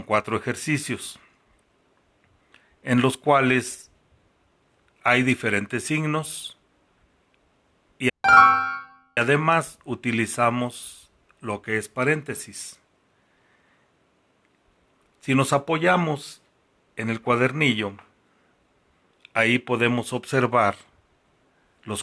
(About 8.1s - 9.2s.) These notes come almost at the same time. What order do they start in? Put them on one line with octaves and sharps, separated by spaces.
G5 F6 E6 C#6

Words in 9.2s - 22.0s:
además utilizamos lo que es paréntesis. Si nos apoyamos en el cuadernillo, ahí podemos observar los